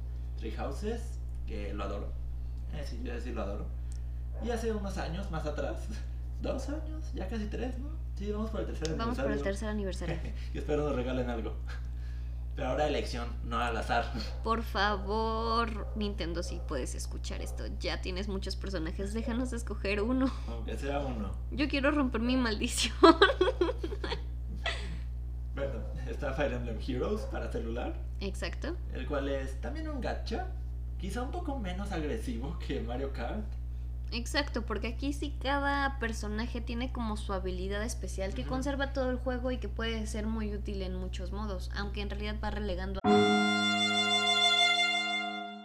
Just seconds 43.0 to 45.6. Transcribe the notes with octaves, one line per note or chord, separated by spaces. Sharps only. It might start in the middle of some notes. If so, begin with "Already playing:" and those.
G#2 F5